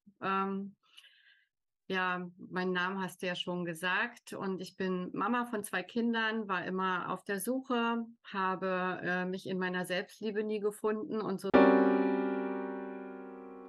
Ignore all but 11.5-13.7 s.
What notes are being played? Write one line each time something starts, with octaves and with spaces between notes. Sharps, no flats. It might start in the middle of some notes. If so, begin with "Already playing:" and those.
G3 C4 C#4 F#4 A#4 D5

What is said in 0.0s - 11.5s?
Ähm, ja, meinen Namen hast du ja schon gesagt und ich bin Mama von zwei Kindern, war immer auf der Suche, habe äh, mich in meiner Selbstliebe nie gefunden und so